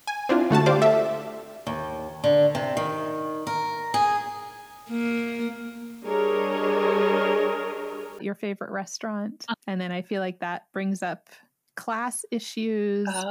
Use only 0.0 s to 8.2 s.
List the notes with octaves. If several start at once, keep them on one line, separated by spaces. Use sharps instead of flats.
G#5
C4 D4 E4 F4
D3 A3 F#4 A5
G4 C5 D5 F5 D6
A4 E5
D#2
D3
C3
D#3
A#4
G#4
A#3
G3 D4 G#4 A#4 C#5 D#5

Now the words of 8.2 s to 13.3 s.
your favorite restaurant. Uh. And then I feel like that brings up class issues, oh.